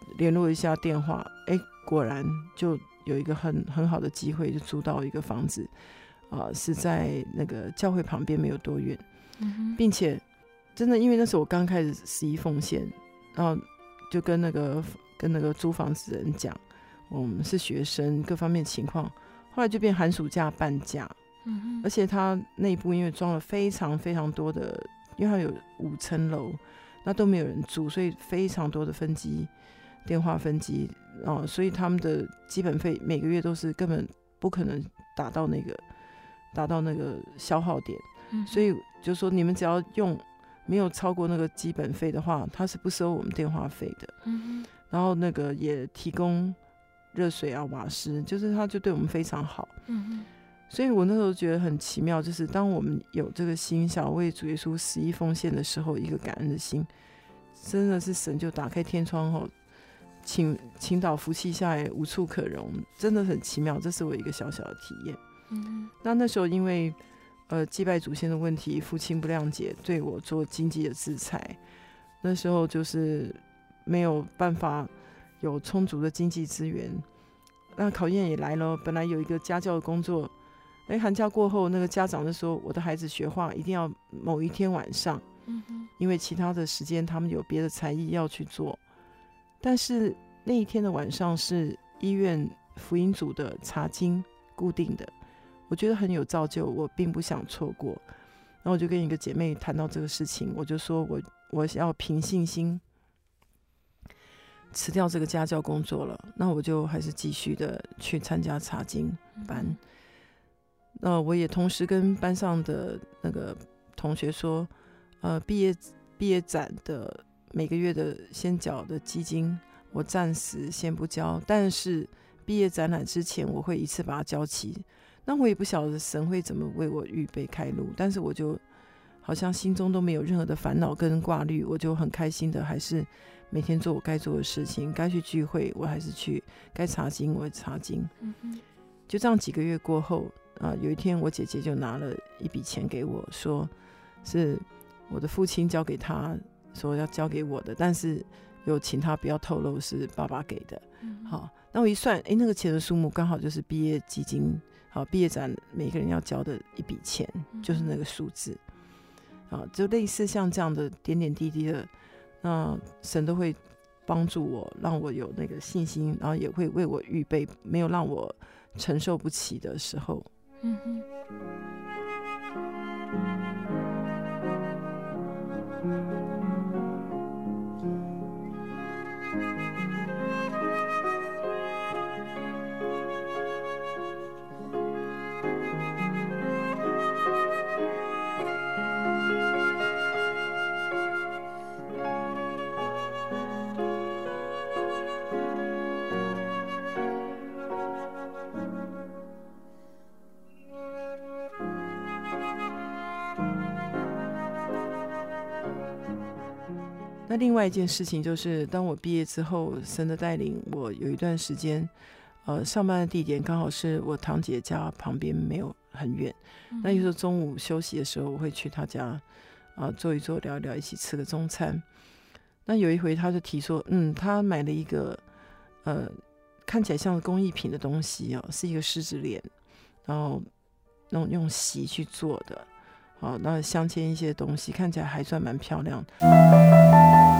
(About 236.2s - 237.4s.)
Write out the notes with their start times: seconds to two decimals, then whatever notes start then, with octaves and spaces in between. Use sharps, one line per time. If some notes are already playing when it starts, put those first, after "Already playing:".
Already playing: E2 E3 F5
236.32 E5
236.52 D5
236.72 E5
236.93 A5
237.13 A5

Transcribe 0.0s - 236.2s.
联络一下电话，哎，果然就有一个很很好的机会，就租到一个房子，啊、呃，是在那个教会旁边没有多远，嗯，并且。真的，因为那时候我刚开始十一奉献，然后就跟那个跟那个租房子的人讲，我们是学生，各方面情况，后来就变寒暑假半价，嗯哼，而且他内部因为装了非常非常多的，因为他有五层楼，那都没有人住，所以非常多的分机，电话分机啊，所以他们的基本费每个月都是根本不可能达到那个达到那个消耗点，嗯，所以就说你们只要用。没有超过那个基本费的话，他是不收我们电话费的。嗯，然后那个也提供热水啊、瓦斯，就是他就对我们非常好。嗯，所以我那时候觉得很奇妙，就是当我们有这个心，想为主耶稣十一奉献的时候，一个感恩的心，真的是神就打开天窗后，倾倾倒福气下来，无处可容，真的很奇妙。这是我一个小小的体验。嗯，那那时候因为。呃，祭拜祖先的问题，父亲不谅解，对我做经济的制裁。那时候就是没有办法有充足的经济资源。那考验也来了，本来有一个家教的工作，哎，寒假过后，那个家长就说，我的孩子学画一定要某一天晚上，因为其他的时间他们有别的才艺要去做。但是那一天的晚上是医院福音组的查经固定的。我觉得很有造就，我并不想错过。然后我就跟一个姐妹谈到这个事情，我就说我我要凭信心辞掉这个家教工作了。那我就还是继续的去参加查经班。那我也同时跟班上的那个同学说，呃，毕业毕业展的每个月的先缴的基金，我暂时先不交，但是毕业展览之前，我会一次把它交齐。那我也不晓得神会怎么为我预备开路，但是我就好像心中都没有任何的烦恼跟挂虑，我就很开心的，还是每天做我该做的事情，该去聚会我还是去，该查经我也查经。嗯，就这样几个月过后啊，有一天我姐姐就拿了一笔钱给我，说是我的父亲交给他，说要交给我的，但是又请他不要透露是爸爸给的。嗯，好，那我一算，诶，那个钱的数目刚好就是毕业基金。好，毕业展每个人要交的一笔钱，就是那个数字。啊，就类似像这样的点点滴滴的，那神都会帮助我，让我有那个信心，然后也会为我预备，没有让我承受不起的时候。嗯哼。另外一件事情就是，当我毕业之后，神的带领，我有一段时间，呃，上班的地点刚好是我堂姐家旁边，没有很远。嗯、那有时候中午休息的时候，我会去她家，啊、呃，坐一坐，聊一聊，一起吃个中餐。那有一回，他就提说，嗯，他买了一个，呃，看起来像工艺品的东西哦，是一个狮子脸，然后那种用席去做的。好，那镶嵌一些东西，看起来还算蛮漂亮。